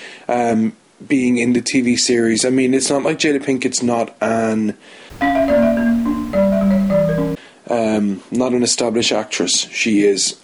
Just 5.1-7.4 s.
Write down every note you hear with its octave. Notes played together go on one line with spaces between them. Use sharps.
C#4 F5
E5
A#3 D5
E5
A#3
D4
G3 D5
E5
G3
C#5
E3 D5
A#4
C#4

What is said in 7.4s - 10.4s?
um, not an established actress, she is.